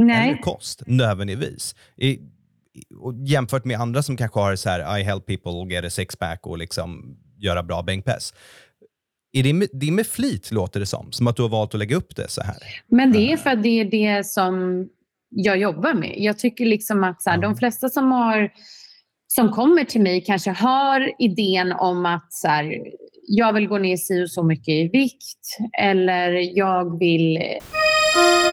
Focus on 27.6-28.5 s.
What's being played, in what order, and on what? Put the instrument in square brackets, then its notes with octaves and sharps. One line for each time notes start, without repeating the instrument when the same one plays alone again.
[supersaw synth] D#5 D#7
[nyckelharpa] F4